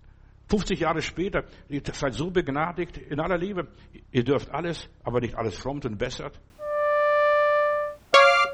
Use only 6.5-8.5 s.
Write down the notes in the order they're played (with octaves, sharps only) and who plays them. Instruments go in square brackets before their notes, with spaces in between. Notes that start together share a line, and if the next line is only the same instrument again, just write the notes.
[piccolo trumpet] D5
[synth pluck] C#5 [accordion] F5 D6 F6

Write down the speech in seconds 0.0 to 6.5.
50 Jahre später, ihr seid so begnadigt in aller Liebe. Ihr dürft alles, aber nicht alles frommt und bessert.